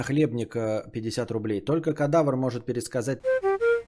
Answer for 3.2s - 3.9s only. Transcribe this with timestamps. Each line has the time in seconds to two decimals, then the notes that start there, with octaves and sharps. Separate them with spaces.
3.25 C5
3.42 G4
3.60 A#4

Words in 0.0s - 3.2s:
хлебника 50 рублей. Только кадавр может пересказать